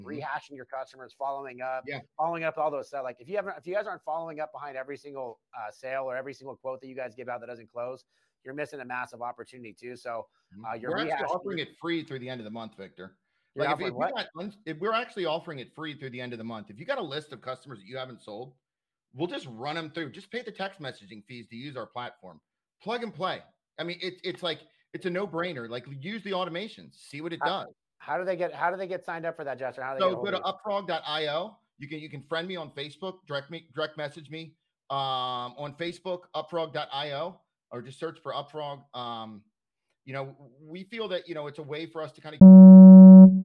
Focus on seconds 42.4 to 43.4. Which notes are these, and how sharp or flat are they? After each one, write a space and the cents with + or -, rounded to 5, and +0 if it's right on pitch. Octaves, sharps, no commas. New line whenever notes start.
F#3 +30